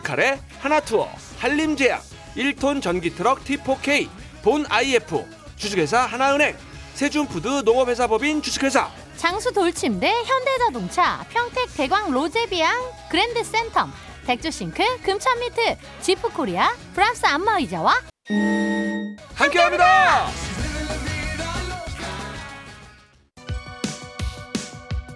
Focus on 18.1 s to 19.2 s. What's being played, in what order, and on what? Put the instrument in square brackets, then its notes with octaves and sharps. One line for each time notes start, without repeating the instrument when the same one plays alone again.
[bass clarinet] C2 [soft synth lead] G#3 [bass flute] D4 [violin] A#6